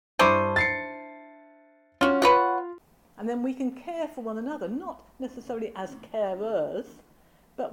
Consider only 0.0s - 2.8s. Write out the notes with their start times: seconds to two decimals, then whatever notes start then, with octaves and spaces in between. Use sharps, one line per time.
0.19 G2 D4 E4 C5 C#6 D#7
0.56 A6 C7 C#7
2.01 C#4 F4 F#4
2.22 F4 B4 C#5 F#5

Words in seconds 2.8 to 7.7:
And then we can care for one another, not necessarily as carers, but